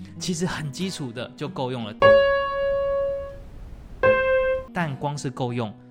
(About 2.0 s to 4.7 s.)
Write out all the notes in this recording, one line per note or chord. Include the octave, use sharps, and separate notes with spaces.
C#5
C5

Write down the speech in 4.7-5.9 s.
但光是够用，